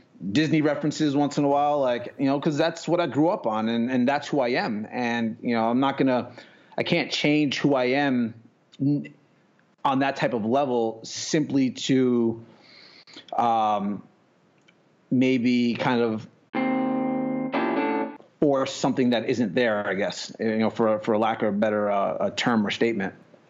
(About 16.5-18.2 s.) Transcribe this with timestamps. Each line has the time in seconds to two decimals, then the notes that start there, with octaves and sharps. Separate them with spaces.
16.55 D#2 C4
17.54 E2 A#2 C#4 D4 E4 G4
17.75 A2 D3 C#4 D4